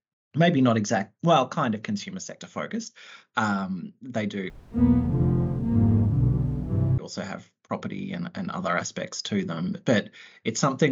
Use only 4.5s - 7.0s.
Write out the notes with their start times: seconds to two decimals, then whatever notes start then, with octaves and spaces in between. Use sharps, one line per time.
4.74 B1 E2 A#3 B3
5.09 F1 D3 F3
5.63 G1 F2 G#2 A#3
6.11 B1 B2 D3
6.67 G2 C3 E3